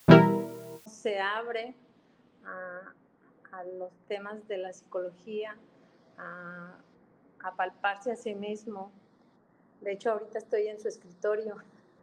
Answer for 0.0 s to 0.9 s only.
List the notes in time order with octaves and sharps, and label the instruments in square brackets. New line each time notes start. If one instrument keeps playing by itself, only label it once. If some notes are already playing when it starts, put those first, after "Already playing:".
[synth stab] B2 E3 G3 E4 A#4